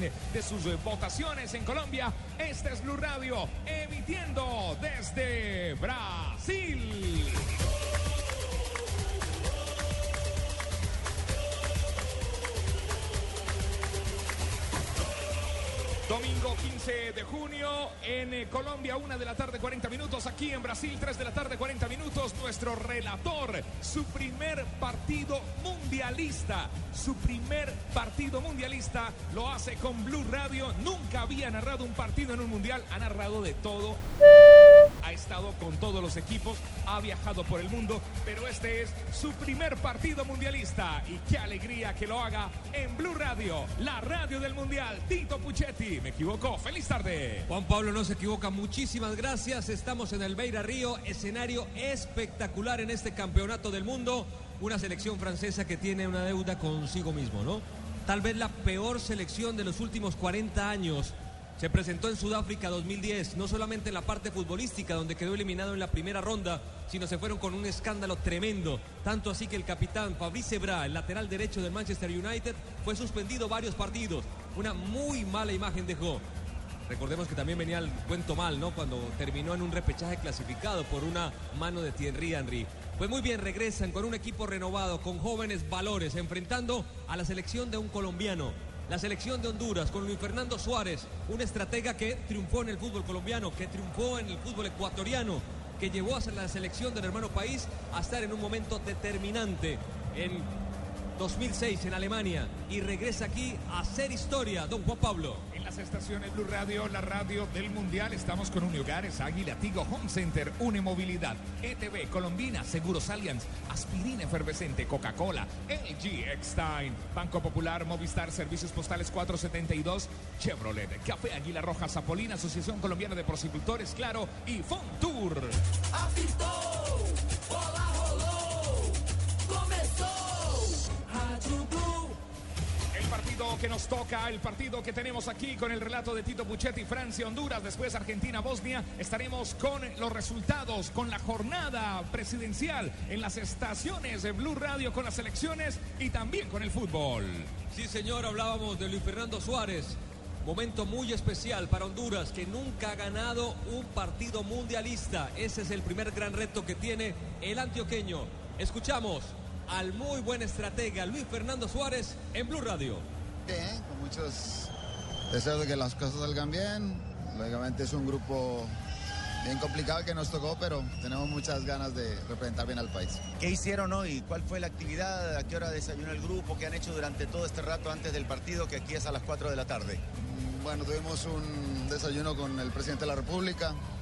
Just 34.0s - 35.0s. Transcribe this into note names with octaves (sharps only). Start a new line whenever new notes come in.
D5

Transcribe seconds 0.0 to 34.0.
de sus votaciones en Colombia. Este es Blue Radio, desde Brasil. Domingo 15 de junio en eh, Colombia, una de la tarde 40 minutos, aquí en Brasil 3 de la tarde 40 minutos, nuestro relator, su primer partido mundialista, su primer partido mundialista lo hace con Blue Radio, nunca había narrado un partido en un mundial, ha narrado de todo,